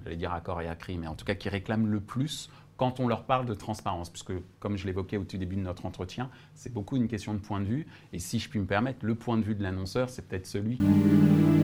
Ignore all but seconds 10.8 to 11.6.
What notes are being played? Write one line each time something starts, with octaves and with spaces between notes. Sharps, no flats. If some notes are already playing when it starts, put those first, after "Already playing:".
Already playing: G2 D#3 G#3 D4
E4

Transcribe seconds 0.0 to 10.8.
J'allais dire à corps et à cri, mais en tout cas qui réclament le plus quand on leur parle de transparence, puisque comme je l'évoquais au tout début de notre entretien, c'est beaucoup une question de point de vue. Et si je puis me permettre, le point de vue de l'annonceur, c'est peut-être celui